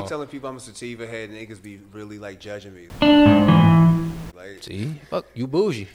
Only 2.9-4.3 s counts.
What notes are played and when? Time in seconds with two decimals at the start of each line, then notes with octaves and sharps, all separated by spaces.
3.02 D4
3.26 G#2
3.48 E3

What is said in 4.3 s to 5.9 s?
Like, See, fuck, you bougie.